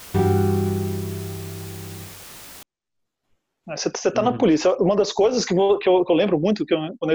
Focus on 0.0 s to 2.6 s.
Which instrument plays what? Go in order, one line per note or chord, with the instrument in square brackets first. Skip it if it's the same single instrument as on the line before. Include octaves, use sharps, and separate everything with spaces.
[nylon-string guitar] G2 E3 G3 F#4 G4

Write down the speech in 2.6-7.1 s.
você está na uhum. polícia. Uma das coisas que, eu, que eu, que eu lembro muito que eu, quando eu